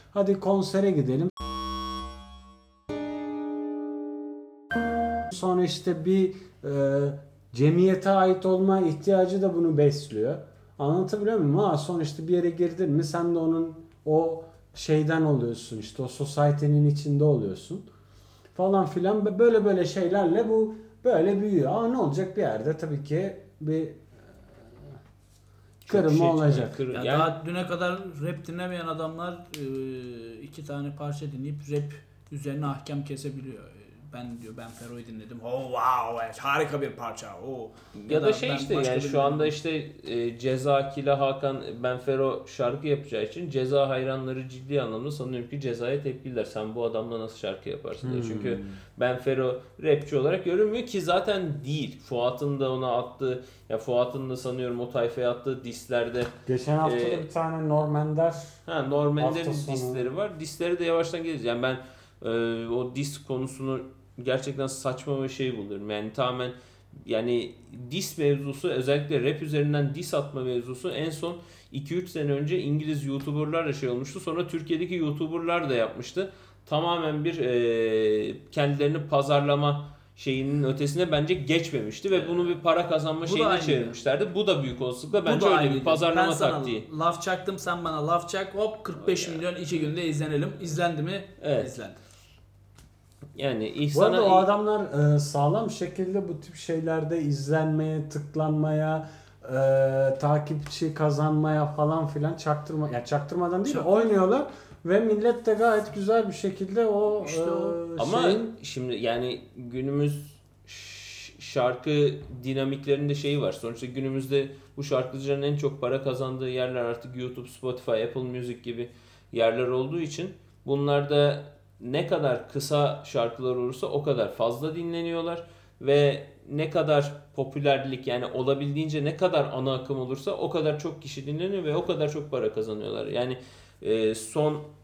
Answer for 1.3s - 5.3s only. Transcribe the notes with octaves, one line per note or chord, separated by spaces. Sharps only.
C2 C#6
D4 D#4 G#4
D#2 A#3 F5 G6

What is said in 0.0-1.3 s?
Hadi konsere gidelim.